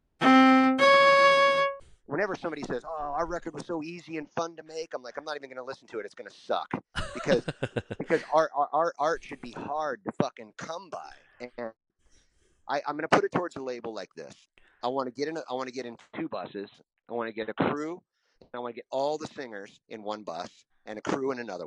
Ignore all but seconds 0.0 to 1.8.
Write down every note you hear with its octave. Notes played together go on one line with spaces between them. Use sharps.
C4
C#5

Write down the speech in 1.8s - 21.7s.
Whenever somebody says, "Oh, our record was so easy and fun to make," I'm like, I'm not even going to listen to it. It's going to suck because because our, our our art should be hard to fucking come by, and I, I'm going to put it towards a label like this. I want to get in. A, I want to get in two buses. I want to get a crew I want to get all the singers in one bus and a crew in another